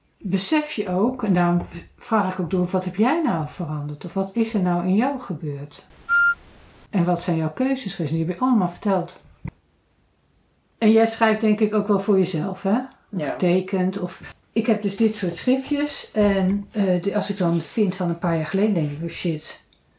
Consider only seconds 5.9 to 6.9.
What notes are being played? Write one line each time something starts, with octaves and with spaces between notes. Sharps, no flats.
F6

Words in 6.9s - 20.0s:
En wat zijn jouw keuzes geweest? Die heb je allemaal verteld. En jij schrijft denk ik ook wel voor jezelf, hè? Of Ja. tekent, of... Ik heb dus dit soort schriftjes en eh, als ik dan vind van een paar jaar geleden, denk ik, oh shit,